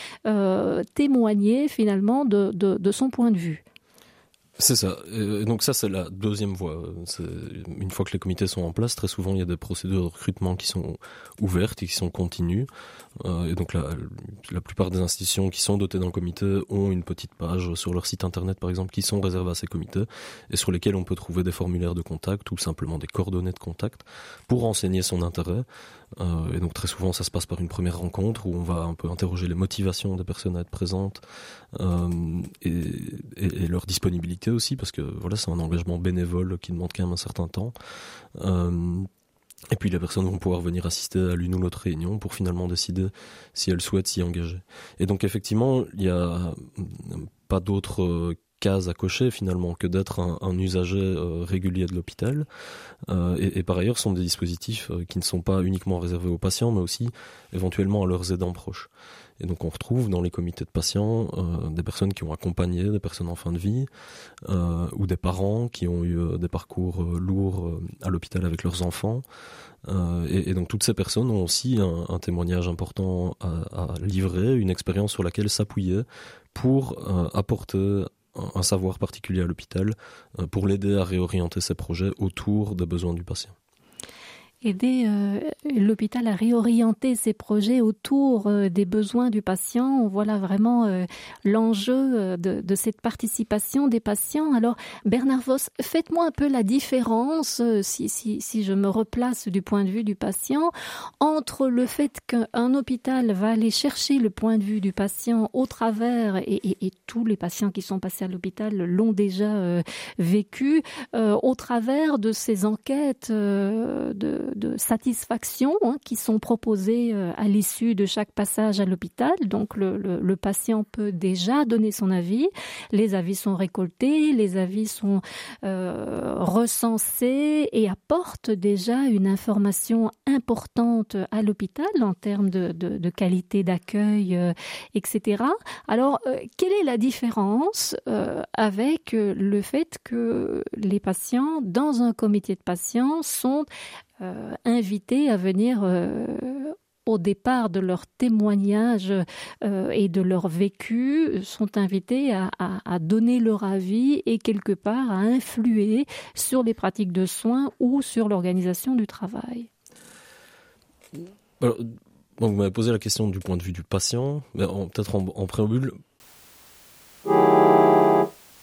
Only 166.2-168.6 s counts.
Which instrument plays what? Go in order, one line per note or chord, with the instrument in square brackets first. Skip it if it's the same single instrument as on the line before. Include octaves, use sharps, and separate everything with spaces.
[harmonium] D#3 F#3 A3 E4 G4 G#4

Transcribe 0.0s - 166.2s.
euh, témoigner finalement de, de, son point de vue. C'est ça. Donc ça, c'est la deuxième voie. Une fois que les comités sont en place, très souvent, il y a des procédures de recrutement qui sont ouvertes et qui sont continues. Euh, et donc la, la plupart des institutions qui sont dotées d'un comité ont une petite page sur leur site internet, par exemple, qui sont réservées à ces comités et sur lesquels on peut trouver des formulaires de contact ou simplement des coordonnées de contact pour renseigner son intérêt. Euh, et donc très souvent, ça se passe par une première rencontre où on va un peu interroger les motivations des personnes à être présentes euh, et, leur disponibilité aussi parce que voilà c'est un engagement bénévole qui demande quand même un certain temps. Euh, et puis les personnes vont pouvoir venir assister à l'une ou l'autre réunion pour finalement décider si elles souhaitent s'y engager. Et donc effectivement il y a pas d'autres à cocher finalement que d'être un, usager régulier de l'hôpital. Et, et, par ailleurs, sont des dispositifs qui ne sont pas uniquement réservés aux patients, mais aussi éventuellement à leurs aidants proches. Et donc on retrouve dans les comités de patients euh, des personnes qui ont accompagné des personnes en fin de vie euh, ou des parents qui ont eu euh, des parcours lourds à l'hôpital avec leurs enfants. Et, donc toutes ces personnes ont aussi un, un témoignage important à, à, livrer, une expérience sur laquelle s'appuyer pour apporter un savoir particulier à l'hôpital pour l'aider à réorienter ses projets autour des besoins du patient aider euh, l'hôpital à réorienter ses projets autour euh, des besoins du patient. Voilà vraiment euh, l'enjeu de, de, cette participation des patients. Alors, Bernard Voss, faites-moi un peu la différence, si, si, si je me replace du point de vue du patient, entre le fait qu'un hôpital va aller chercher le point de vue du patient au travers, et, et, et tous les patients qui sont passés à l'hôpital l'ont déjà vécu, au travers de ces enquêtes de de satisfaction hein, qui sont proposées euh, à l'issue de chaque passage à l'hôpital. Donc le, le, le, patient peut déjà donner son avis. Les avis sont récoltés, les avis sont euh, recensés et apportent déjà une information importante à l'hôpital en termes de, de, de qualité d'accueil, euh, etc. Alors, euh, quelle est la différence euh, avec le fait que les patients, dans un comité de patients, sont euh, invités à venir euh, au départ de leur témoignage euh, et de leur vécu, sont invités à, donner leur avis et quelque part à influer sur les pratiques de soins ou sur l'organisation du travail. Vous m'avez posé la question du point de vue du patient, peut-être en préambule,